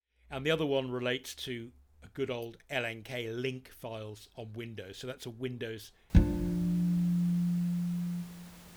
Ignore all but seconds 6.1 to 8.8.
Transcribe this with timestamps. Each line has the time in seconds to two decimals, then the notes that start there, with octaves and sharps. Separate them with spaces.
6.15 F3 D4